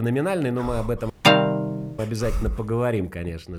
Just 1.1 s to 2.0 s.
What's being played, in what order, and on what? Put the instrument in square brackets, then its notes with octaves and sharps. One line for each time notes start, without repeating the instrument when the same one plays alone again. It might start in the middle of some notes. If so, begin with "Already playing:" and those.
[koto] C3 D#3 G3 C4 F5